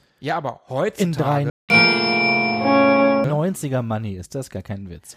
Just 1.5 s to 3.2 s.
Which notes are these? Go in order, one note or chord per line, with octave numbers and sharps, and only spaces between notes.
F3 A3 A#3 E4 G#4 D7
C#4